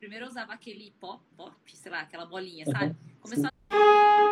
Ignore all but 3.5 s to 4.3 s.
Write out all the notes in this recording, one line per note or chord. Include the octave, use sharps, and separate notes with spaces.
G#4